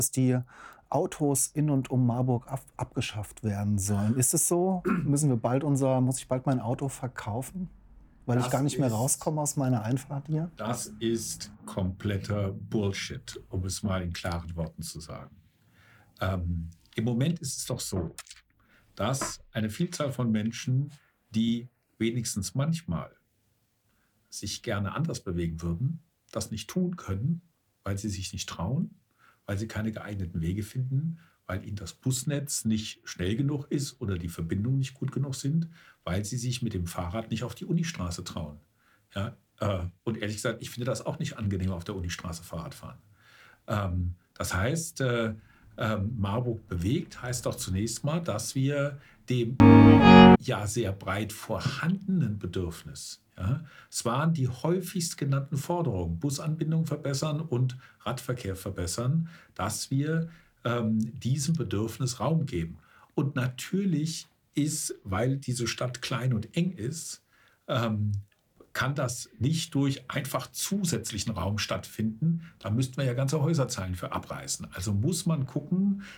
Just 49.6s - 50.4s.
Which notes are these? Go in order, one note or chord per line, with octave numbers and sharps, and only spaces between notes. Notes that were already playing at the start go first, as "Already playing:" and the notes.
Already playing: G#2 D#3 A#3 C#4
F#2 C#3 F#3 A#3 G#4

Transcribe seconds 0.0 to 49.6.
dass die Autos in und um Marburg ab, abgeschafft werden sollen. Ist es so? Müssen wir bald unser, muss ich bald mein Auto verkaufen? Weil das ich gar nicht mehr rauskomme aus meiner Einfahrt hier? Das ist kompletter Bullshit, um es mal in klaren Worten zu sagen. Ähm, Im Moment ist es doch so, dass eine Vielzahl von Menschen, die wenigstens manchmal sich gerne anders bewegen würden, das nicht tun können, weil sie sich nicht trauen, weil sie keine geeigneten Wege finden, weil ihnen das Busnetz nicht schnell genug ist oder die Verbindungen nicht gut genug sind, weil sie sich mit dem Fahrrad nicht auf die Unistraße trauen. Ja, äh, und ehrlich gesagt, ich finde das auch nicht angenehm, auf der Unistraße Fahrrad fahren. Ähm, das heißt, äh, ähm, Marburg bewegt, heißt doch zunächst mal, dass wir dem